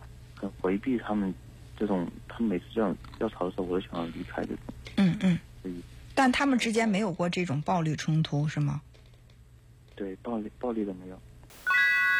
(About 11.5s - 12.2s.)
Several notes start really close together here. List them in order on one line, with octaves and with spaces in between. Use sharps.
F#6 C#6 B6 G#6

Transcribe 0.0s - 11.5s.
很回避他们这种，他们每次这样要吵的时候，我都想要离开这种。嗯嗯，但他们之间没有过这种暴力冲突是吗？对暴力暴力的没有。